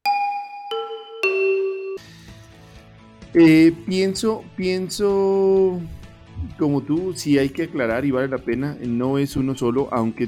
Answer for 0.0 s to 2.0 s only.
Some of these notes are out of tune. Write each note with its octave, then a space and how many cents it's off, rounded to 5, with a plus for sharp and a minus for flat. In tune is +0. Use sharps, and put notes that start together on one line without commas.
G#5 -40
A4 +30
G4 -30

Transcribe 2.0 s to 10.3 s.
Eh, pienso, pienso como tú, sí hay que aclarar y vale la pena, no es uno solo, aunque